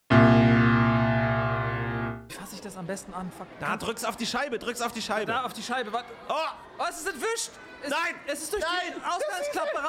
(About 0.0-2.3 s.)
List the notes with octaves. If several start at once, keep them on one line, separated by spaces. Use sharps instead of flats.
C2 A#2